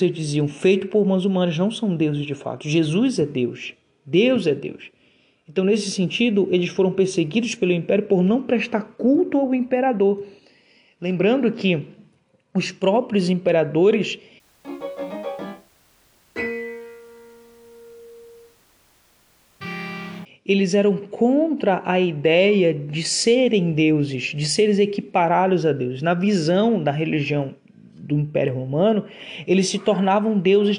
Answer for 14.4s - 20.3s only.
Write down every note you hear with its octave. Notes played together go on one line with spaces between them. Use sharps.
C#4 F4
F#4 B4 C#5
F#3 D4 F4 C#5 F5
G#3 D#4 D#5
G4 G#4 B4 C#5
E3 G3 G#3 B3 E4
A#3 B6 C#7 D#7
F3 G#3 G4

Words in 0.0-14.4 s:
e diziam: feito por mãos humanas, não são deuses de fato. Jesus é Deus. Deus é Deus. Então, nesse sentido, eles foram perseguidos pelo império por não prestar culto ao imperador. Lembrando que os próprios imperadores